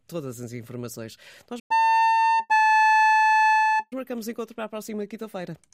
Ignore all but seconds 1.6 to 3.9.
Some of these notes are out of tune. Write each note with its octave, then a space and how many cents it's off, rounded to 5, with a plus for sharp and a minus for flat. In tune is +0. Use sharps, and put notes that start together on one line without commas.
A5 +40
A5 -20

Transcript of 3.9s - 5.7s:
marcamos encontro para a próxima quinta-feira.